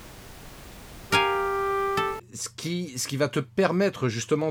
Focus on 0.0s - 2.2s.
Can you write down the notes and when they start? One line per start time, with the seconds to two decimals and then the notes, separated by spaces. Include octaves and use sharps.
1.12 G4 A#4 F5 G#5
1.97 A4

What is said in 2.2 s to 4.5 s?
ce qui, va te permettre justement